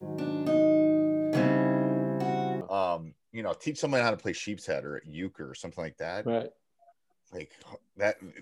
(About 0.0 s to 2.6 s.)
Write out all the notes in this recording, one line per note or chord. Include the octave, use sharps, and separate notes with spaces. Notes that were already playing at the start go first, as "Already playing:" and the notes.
Already playing: G#2 D#3 F#3
D4
D#4
C#3 E3 G3 C4
F#4